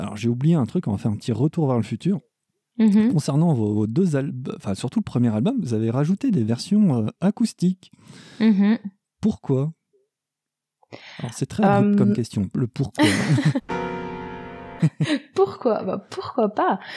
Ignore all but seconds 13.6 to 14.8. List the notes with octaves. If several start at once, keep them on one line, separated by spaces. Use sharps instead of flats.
F2 C#3 F#3 B3 A#4